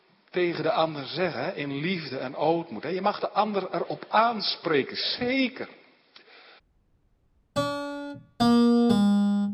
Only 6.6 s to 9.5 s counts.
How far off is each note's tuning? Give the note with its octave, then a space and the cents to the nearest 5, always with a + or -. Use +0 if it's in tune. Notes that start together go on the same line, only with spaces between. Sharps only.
D4 -45
A#3 +30
G#3 -40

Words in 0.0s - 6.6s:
tegen de ander zeggen. In liefde en ootmoed. Je mag de ander erop aanspreken. Zeker.